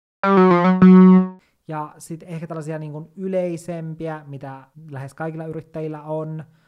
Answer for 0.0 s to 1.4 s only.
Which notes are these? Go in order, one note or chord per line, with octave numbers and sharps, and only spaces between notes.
G3
F#3
F3
F#3
F#3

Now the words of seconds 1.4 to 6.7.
ja sitten ehkä tällaisia niin yleisempiä, mitä lähes kaikilla yrittäjillä on,